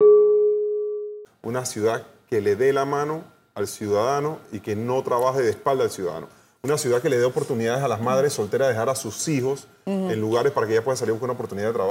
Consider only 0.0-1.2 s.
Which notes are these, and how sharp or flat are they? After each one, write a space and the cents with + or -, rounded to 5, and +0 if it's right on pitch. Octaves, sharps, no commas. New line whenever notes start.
G#4 +15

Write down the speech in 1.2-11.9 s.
Una ciudad que le dé la mano al ciudadano y que no trabaje de espalda al ciudadano. Una ciudad que le dé oportunidades a las madres solteras de dejar a sus hijos en lugares para que ellas puedan salir con una oportunidad de trabajo.